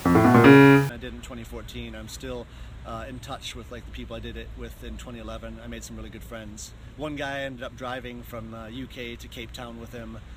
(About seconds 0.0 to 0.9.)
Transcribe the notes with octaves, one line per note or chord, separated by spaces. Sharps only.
F2
A2
B2
A#2
C#3